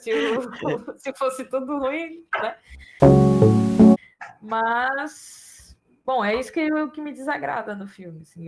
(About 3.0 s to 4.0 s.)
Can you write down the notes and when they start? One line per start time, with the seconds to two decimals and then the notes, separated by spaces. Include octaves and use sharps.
3.02 C#2 C#3 F#3 C#4 F#4
3.42 A2
3.79 A2 F#3 C#4 F#4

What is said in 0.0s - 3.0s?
Se, o- se fosse tudo ruim, né?